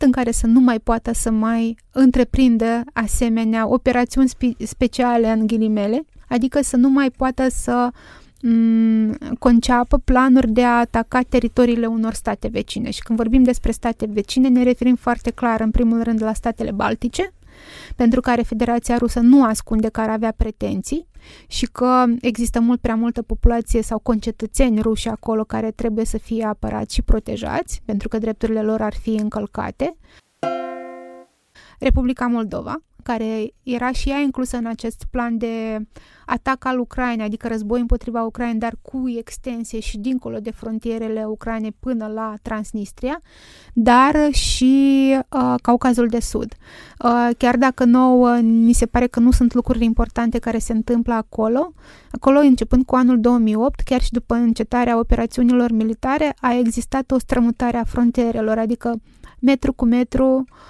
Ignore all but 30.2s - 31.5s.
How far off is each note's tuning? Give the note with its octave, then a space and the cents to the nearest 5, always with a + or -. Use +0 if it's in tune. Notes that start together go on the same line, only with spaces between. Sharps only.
C4 +0 F4 +5 E5 +45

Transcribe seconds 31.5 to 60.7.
Republica Moldova, care era și ea inclusă în acest plan de atac al Ucrainei, adică război împotriva Ucrainei, dar cu extensie și dincolo de frontierele Ucrainei până la Transnistria, dar și uh, Caucazul de Sud. Uh, chiar dacă nouă mi se pare că nu sunt lucruri importante care se întâmplă acolo, acolo începând cu anul 2008, chiar și după încetarea operațiunilor militare, a existat o strămutare a frontierelor, adică metru cu metru